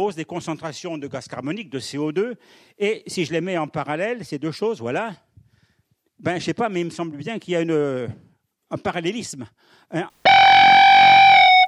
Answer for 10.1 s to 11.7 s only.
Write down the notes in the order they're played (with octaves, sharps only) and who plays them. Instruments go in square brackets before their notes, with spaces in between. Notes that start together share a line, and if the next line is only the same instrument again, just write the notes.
[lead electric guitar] F#5 G5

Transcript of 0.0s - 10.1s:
hausse des concentrations de gaz carbonique, de CO2, et si je les mets en parallèle, ces deux choses, voilà, ben je sais pas, mais il me semble bien qu'il y a une un parallélisme hein,